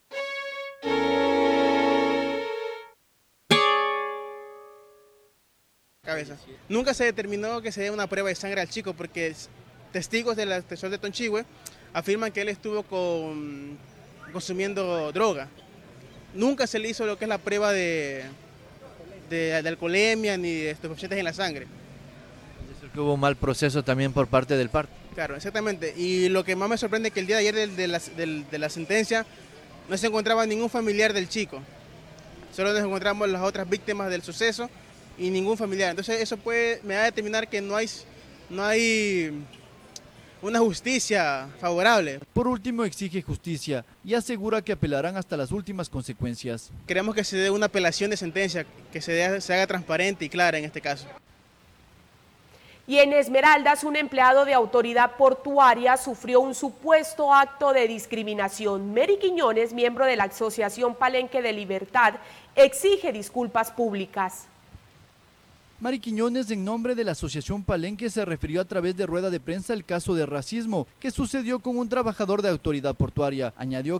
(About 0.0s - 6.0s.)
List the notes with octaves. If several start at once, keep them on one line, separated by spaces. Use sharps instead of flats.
C#5
E2 C#4 A4 A#4 C#5
G#4 C#5 D5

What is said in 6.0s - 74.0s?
cabeza. Nunca se determinó que se dé una prueba de sangre al chico porque testigos del tesoro de Tonchihue afirman que él estuvo con, consumiendo droga. Nunca se le hizo lo que es la prueba de, de, alcoholemia ni de estupefacientes en la sangre. Es que hubo un mal proceso también por parte del parto. Claro, exactamente. Y lo que más me sorprende es que el día de ayer de, la, de la sentencia no se encontraba ningún familiar del chico. Solo nos encontramos las otras víctimas del suceso y ningún familiar. Entonces eso puede, me va a determinar que no hay, no hay una justicia favorable. Por último, exige justicia y asegura que apelarán hasta las últimas consecuencias. Queremos que se dé una apelación de sentencia, que se, se haga transparente y clara en este caso. Y en Esmeraldas, un empleado de autoridad portuaria sufrió un supuesto acto de discriminación. Mary Quiñones, miembro de la Asociación Palenque de Libertad, exige disculpas públicas. Mari Quiñones, en nombre de la Asociación Palenque, se refirió a través de rueda de prensa al caso de racismo que sucedió con un trabajador de autoridad portuaria. Añadió